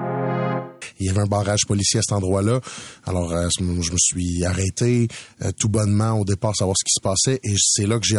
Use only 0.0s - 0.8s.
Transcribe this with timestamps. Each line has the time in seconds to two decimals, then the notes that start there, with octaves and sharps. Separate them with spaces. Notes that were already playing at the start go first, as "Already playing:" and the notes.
Already playing: C3 F3 G#3
0.14 G#4